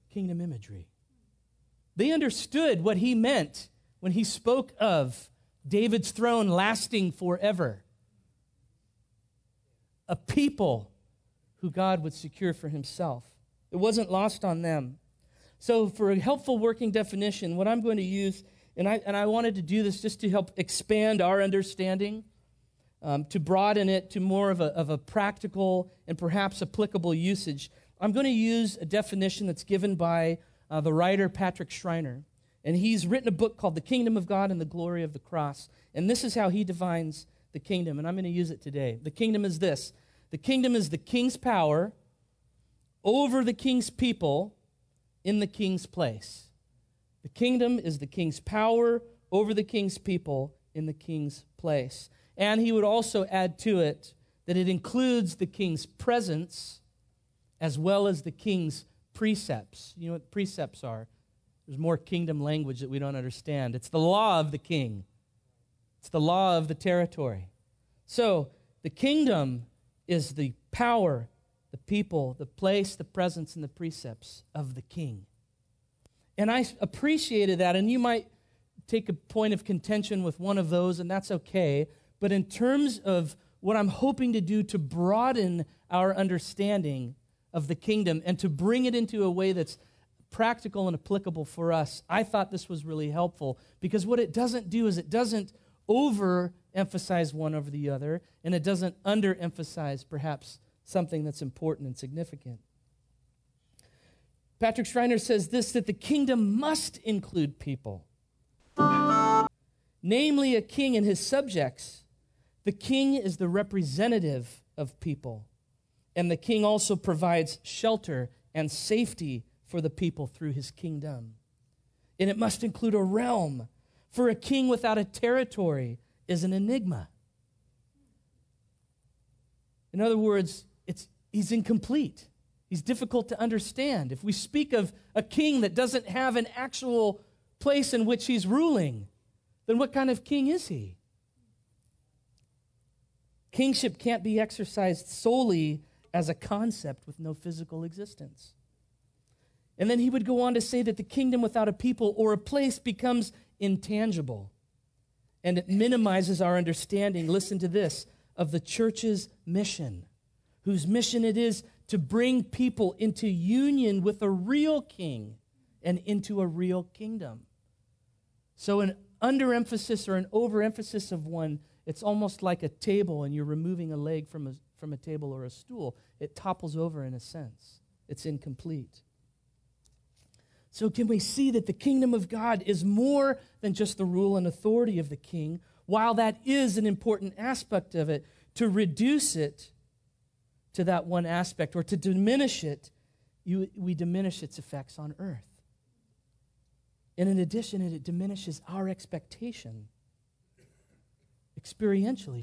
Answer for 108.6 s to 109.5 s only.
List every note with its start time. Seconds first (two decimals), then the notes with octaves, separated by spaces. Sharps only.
108.78 D3 G3 C4 D4 G4 D5
109.08 A3 A4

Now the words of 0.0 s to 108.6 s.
kingdom imagery. They understood what he meant when he spoke of David's throne lasting forever. A people who God would secure for himself. It wasn't lost on them. So, for a helpful working definition, what I'm going to use and I, and I wanted to do this just to help expand our understanding, um, to broaden it to more of a, of a practical and perhaps applicable usage. I'm going to use a definition that's given by uh, the writer Patrick Schreiner. And he's written a book called The Kingdom of God and the Glory of the Cross. And this is how he defines the kingdom, and I'm going to use it today. The kingdom is this the kingdom is the king's power over the king's people in the king's place. The kingdom is the king's power over the king's people in the king's place. And he would also add to it that it includes the king's presence as well as the king's precepts. You know what precepts are? There's more kingdom language that we don't understand. It's the law of the king, it's the law of the territory. So, the kingdom is the power, the people, the place, the presence, and the precepts of the king. And I appreciated that, and you might take a point of contention with one of those, and that's okay. But in terms of what I'm hoping to do to broaden our understanding of the kingdom and to bring it into a way that's practical and applicable for us, I thought this was really helpful because what it doesn't do is it doesn't overemphasize one over the other, and it doesn't underemphasize perhaps something that's important and significant. Patrick Schreiner says this that the kingdom must include people,